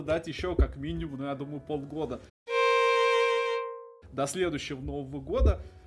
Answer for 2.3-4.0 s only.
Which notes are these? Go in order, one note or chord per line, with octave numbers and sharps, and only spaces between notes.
A#4 C5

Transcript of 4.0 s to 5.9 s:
до следующего Нового года,